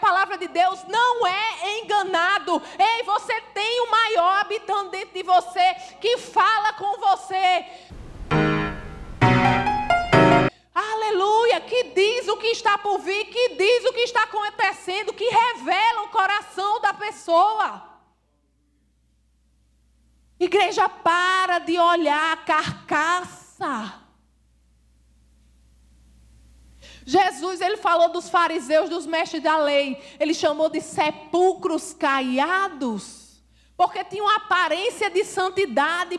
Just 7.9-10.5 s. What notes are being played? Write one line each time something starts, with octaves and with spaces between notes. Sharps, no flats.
D#2 D#3 G#3
C2 B2 F#3 F#5
G5
G#5
F5
C2 C3 D#3 F#3 E5
F5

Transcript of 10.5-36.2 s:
Aleluia, que diz o que está por vir, que diz o que está acontecendo, que revela o coração da pessoa. Igreja, para de olhar a carcaça. Jesus, ele falou dos fariseus, dos mestres da lei. Ele chamou de sepulcros caiados. Porque tinham aparência de santidade,